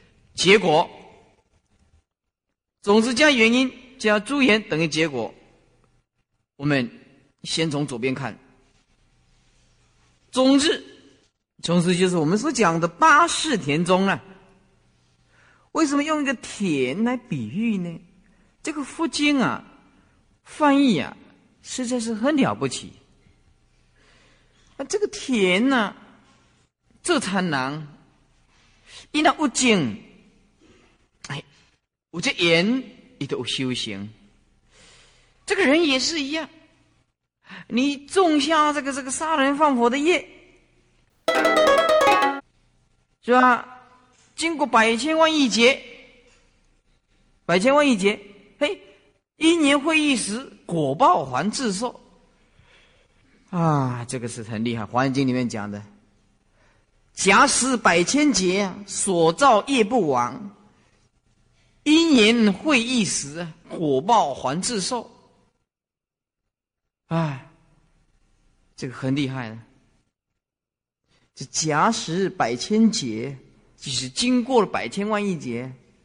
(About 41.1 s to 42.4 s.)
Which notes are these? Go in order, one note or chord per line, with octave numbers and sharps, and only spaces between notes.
E5
C3 D#3 A3
E5
D#5
C#5
E5
D#5
C#5
G#4
F#4
C#4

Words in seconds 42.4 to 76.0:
是吧？经过百千万亿劫。百千万亿劫，嘿，一年会一时，果报还自受。啊，这个是很厉害，《华严经》里面讲的。假使百千劫，所造业不亡，因缘会一时，果报还自受。哎，这个很厉害的。这假使百千劫，即使经过了百千万亿劫。